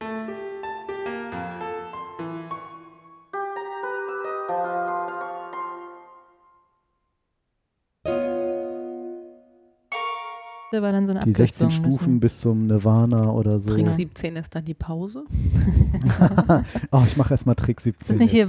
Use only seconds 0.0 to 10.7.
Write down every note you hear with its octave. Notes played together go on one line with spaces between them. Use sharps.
A3
G4
A5
G4
A#3
F2
A4
C6
E3
C#6
G4
A#5
B4
E6
D#5
F3
F4
C6
F5
C#6
C6
B3 F4 C#5 D#5
A#4 F5 C#6